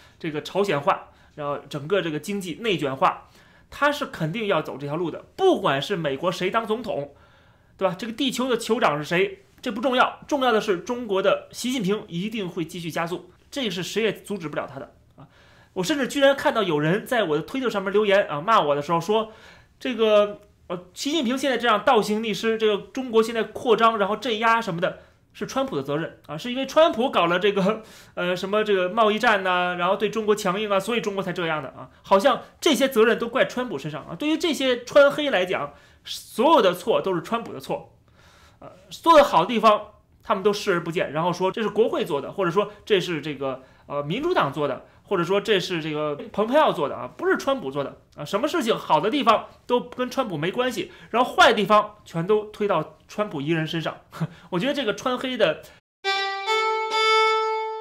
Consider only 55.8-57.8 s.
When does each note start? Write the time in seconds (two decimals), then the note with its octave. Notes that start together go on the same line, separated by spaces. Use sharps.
56.05 G4
56.47 A4
56.91 A4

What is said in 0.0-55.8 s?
这个朝鲜化，然后整个这个经济内卷化，他是肯定要走这条路的。不管是美国谁当总统，对吧？这个地球的酋长是谁，这不重要，重要的是中国的习近平一定会继续加速，这是谁也阻止不了他的啊！我甚至居然看到有人在我的推特上面留言啊，骂我的时候说，这个呃，习近平现在这样倒行逆施，这个中国现在扩张，然后镇压什么的。是川普的责任啊，是因为川普搞了这个呃什么这个贸易战呐，然后对中国强硬啊，所以中国才这样的啊，好像这些责任都怪川普身上啊。对于这些川黑来讲，所有的错都是川普的错，呃，做的好的地方他们都视而不见，然后说这是国会做的，或者说这是这个呃民主党做的。或者说这是这个蓬佩奥做的啊，不是川普做的啊。什么事情好的地方都跟川普没关系，然后坏地方全都推到川普一人身上。我觉得这个川黑的，